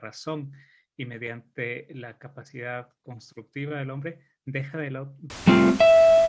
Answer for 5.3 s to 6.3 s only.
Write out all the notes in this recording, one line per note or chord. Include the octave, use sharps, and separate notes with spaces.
G3 A3 C4 F4
E5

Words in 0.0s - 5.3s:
razón y mediante la capacidad constructiva del hombre, deja, de, lo,